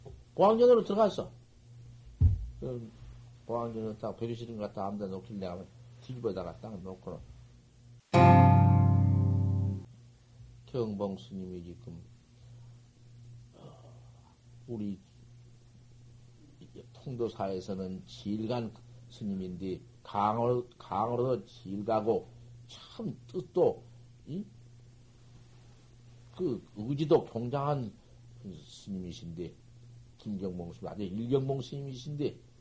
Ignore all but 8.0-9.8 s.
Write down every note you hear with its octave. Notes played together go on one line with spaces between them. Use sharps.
G2 C3 F3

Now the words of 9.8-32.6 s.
경봉 스님이 지금 어, 우리 통도사에서는 질간 스님인데 강으로, 강으로도 질 가고, 참 뜻도, 이? 그 의지도 굉장한 스님이신데, 김경봉 스님, 아주 일경봉 스님이신데,